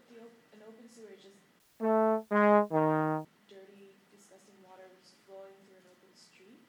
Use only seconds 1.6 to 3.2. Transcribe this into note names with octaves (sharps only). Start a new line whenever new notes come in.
A3
G#3
D#3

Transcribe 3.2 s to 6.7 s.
dirty, disgusting water flowing through an open street?